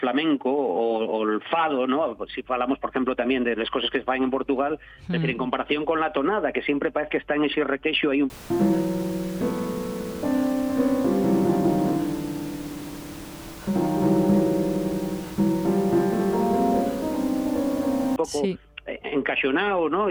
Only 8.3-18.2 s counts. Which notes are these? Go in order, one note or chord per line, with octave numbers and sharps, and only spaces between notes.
F3
E3 F#3
A3 B3
C4 D4
C4
B3 C#4
F3 G3
E3 F#3
D#3 F3
D#3 F3
D3 E3
F#3
D#3 F3
G3
E3 F#3
E3 F#3
E3 F#3
F3 G3
F3 G3
G3 A3
G#3 A#3
A#3 C4
B3 C#4
D#4
C4 D4
D4
B3 C#4
C#4
A#3 C4
C4